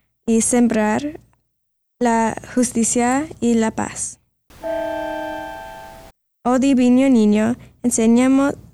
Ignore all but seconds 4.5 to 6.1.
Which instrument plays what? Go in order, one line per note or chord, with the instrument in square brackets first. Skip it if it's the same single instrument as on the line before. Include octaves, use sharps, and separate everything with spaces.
[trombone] D#4 [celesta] E5 [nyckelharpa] G5 A5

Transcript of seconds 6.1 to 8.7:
Oh divino niño, enséñame